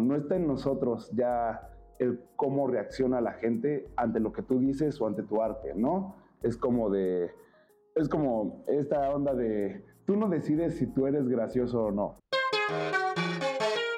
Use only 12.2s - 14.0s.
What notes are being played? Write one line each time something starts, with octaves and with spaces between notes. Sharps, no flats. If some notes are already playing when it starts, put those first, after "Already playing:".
C5
G#4
D#2
F#4
E3
C4
G#3
A#4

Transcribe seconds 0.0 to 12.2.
no está en nosotros ya el cómo reacciona la gente ante lo que tú dices o ante tu arte, ¿no? Es como de, es como esta onda de, tú no decides si tú eres gracioso o no.